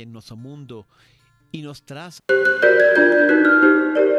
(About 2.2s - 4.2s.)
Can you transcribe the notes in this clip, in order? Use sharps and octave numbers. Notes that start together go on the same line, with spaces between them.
G4 C5 F#6
F#6
F#4 A#4 D5 G6
G#6
D4 F4 A#4 D5 G6
G6
D#4 F#4 B4 F#6
F6
D#4 G4 C5
G4 A#4 D5